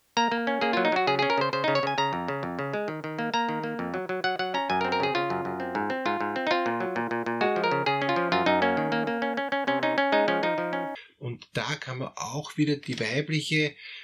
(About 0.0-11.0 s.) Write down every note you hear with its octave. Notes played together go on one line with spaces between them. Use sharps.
A#3 A#5
A#3
C#4
A#3 G#4
F#3 F4
D#4
F#3 F#4
C#3 G#4
C#4 G#4
A#4
C#3 C5
C#3 C5
C#3 D#4
C#5
C#3 G#5
C#3 A#5
F2
C#3
F2
C#3
G#3
D#3
D#3
A#3
A#3 A#5
D#3
A#3
F2
F#3
F#3
F#3 F#5
F#3 F#5
C#4 A#5
F#2 G#5
A#4
C4
A#4
C#3 G#4
C#3 F4
F#2
F#2
C4
G#2
C4
G#2 F4
G#2
C4
D#4
C4 F4
A#2
F#3
A#2
A#2
A#2
G#3 F#4
F3
A#4
C#3
C#3 G#4
C#4
F4
F3
F#2 F4
F#2 D#4
A#3 C#4
D#3
A#3
A#3
C#4
C#4
C#4
C3 C#4
C#4 D#4
C#4
G#3 D#4
F3 C#4
F3 D#4
F3
C#4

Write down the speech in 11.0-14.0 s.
Und da kann man auch wieder die weibliche